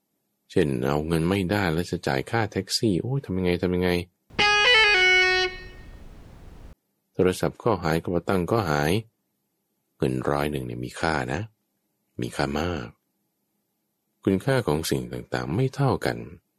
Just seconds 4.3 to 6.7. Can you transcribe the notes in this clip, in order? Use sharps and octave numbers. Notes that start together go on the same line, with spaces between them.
G#4
B4
A4
G#4
F#4